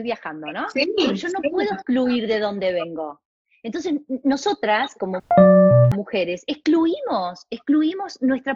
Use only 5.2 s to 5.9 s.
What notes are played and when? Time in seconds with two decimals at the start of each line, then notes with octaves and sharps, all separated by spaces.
5.31 F5
5.38 F#3 D5
5.71 B2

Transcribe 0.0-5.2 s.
viajando, ¿no? Sí, yo no puedo excluir de dónde vengo. Entonces, nosotras como